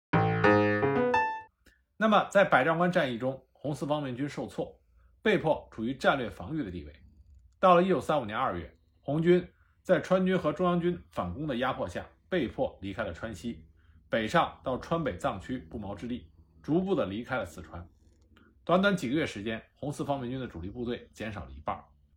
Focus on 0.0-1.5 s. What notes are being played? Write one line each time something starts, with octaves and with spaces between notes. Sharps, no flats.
A1
G#2
C#3
B3
A5